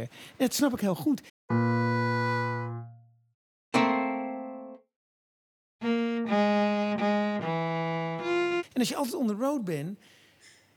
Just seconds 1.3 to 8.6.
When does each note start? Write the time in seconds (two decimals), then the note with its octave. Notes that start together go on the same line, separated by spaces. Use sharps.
1.50 A#2 B4
3.74 A3 A#3 C4
5.82 A#3
6.28 G#3
6.99 G#3
7.43 E3
8.22 F4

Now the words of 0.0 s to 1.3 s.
En dat snap ik heel goed.